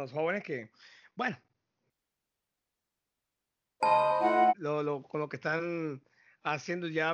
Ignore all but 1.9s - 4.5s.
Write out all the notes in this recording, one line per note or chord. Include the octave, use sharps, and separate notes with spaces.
C5 D#5 A5 B5
A3 E4 F4 D#5 F#5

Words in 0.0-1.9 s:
los jóvenes que, bueno,